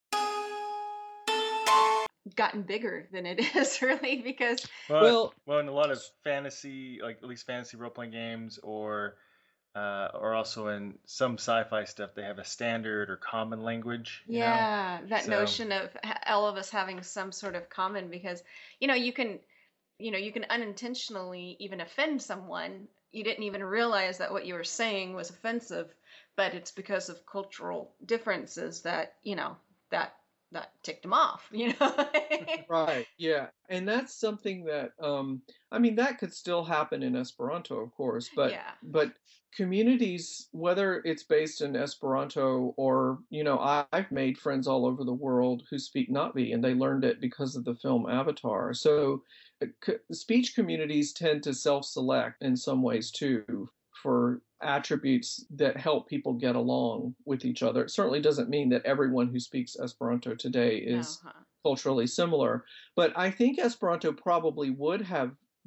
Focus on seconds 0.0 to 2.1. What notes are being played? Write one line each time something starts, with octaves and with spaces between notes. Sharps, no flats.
G#4
A4
A4 E5 C6 C#6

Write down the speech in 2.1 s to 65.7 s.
gotten bigger than it is really because well, well, well in a lot of fantasy like at least fantasy role-playing games or uh, or also in some sci-fi stuff they have a standard or common language yeah know? that so. notion of all of us having some sort of common because you know you can you know you can unintentionally even offend someone you didn't even realize that what you were saying was offensive but it's because of cultural differences that you know that that ticked him off, you know. right. Yeah. And that's something that um I mean that could still happen in Esperanto, of course, but yeah. but communities whether it's based in Esperanto or, you know, I, I've made friends all over the world who speak Na'vi and they learned it because of the film Avatar. So uh, speech communities tend to self-select in some ways too for attributes that help people get along with each other. It certainly doesn't mean that everyone who speaks Esperanto today is uh-huh. culturally similar, but I think Esperanto probably would have